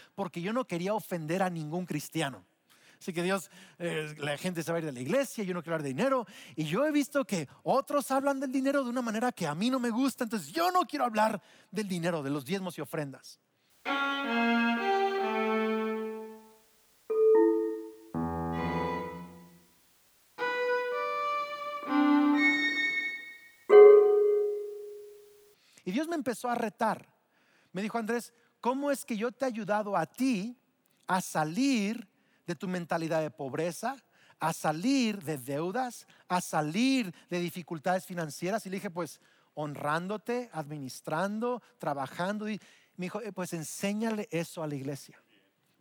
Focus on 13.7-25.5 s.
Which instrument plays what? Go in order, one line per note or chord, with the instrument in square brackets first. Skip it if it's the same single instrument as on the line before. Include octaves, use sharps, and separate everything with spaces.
[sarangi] C#4
A#3
G4
A3
[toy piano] A4
E4
[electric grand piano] E2
[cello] F2 B4
[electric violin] B4
D5
C4 D4
A#6 C#7
[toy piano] F#4 G#4 A4 C#5 F#5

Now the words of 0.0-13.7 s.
porque yo no quería ofender a ningún cristiano. Así que Dios, eh, la gente se va a ir de la iglesia, yo no quiero hablar de dinero. Y yo he visto que otros hablan del dinero de una manera que a mí no me gusta, entonces yo no quiero hablar del dinero, de los diezmos y ofrendas.